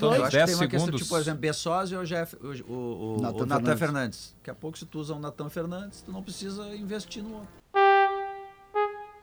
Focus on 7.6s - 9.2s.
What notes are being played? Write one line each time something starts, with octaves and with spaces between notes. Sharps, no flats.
G4
G#4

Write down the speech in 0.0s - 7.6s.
faltando Eu acho que 10 tem uma questão, segundos. tipo, por exemplo, Bessosi ou Jeff, o, o, o, Natan o Natan Fernandes. Fernandes. Daqui a pouco, se tu usa o Natan Fernandes, tu não precisa investir no outro.